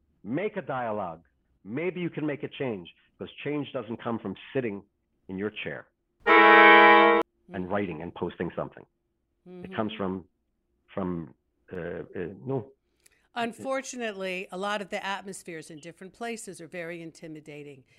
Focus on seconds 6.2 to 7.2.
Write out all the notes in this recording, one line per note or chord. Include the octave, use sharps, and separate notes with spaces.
G#3 A3 E4 A#4